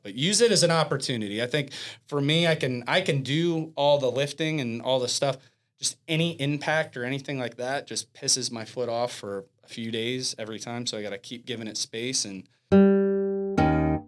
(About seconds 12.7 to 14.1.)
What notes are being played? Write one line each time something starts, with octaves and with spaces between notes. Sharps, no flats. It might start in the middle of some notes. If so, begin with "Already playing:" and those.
G3
D#2 D#3 C#4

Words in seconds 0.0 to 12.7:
But use it as an opportunity. I think for me, I can I can do all the lifting and all the stuff. Just any impact or anything like that just pisses my foot off for a few days every time. So I got to keep giving it space and